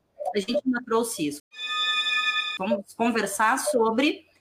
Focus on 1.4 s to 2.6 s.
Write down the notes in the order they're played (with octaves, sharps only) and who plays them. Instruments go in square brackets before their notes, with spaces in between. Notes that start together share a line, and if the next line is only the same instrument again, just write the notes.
[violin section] D#6 A6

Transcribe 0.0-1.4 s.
A gente ainda trouxe isso.